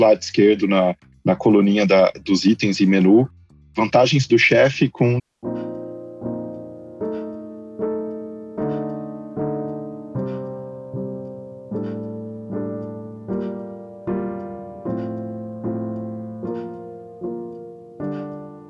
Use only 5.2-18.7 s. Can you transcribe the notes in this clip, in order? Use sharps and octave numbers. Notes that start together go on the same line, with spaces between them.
A#2 F3 C4 D#4
A#2 F3 C4 D#4
A3 D#4 A4
A3 D#4 A4
D3 A3 D#4
D3 A3 D#4
C3 G3 C4
C3 G3 C4
A2 G3 D4 A4
A2 G3 D4 A4
G3 A#3 F4
G3 A#3 F4
A2 F3 C4 F4
A2 F3 C4 F4
F3 A#3 F4 A#4
F3 A#3 F4 A#4
D3 G3 D4